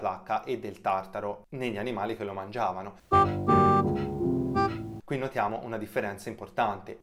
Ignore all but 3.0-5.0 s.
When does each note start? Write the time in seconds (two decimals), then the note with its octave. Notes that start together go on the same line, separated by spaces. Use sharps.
3.12 G1 G4
3.48 G2 D3 F#3 A#3 G4
3.84 C#2
4.20 C3 F3
4.55 A1 G4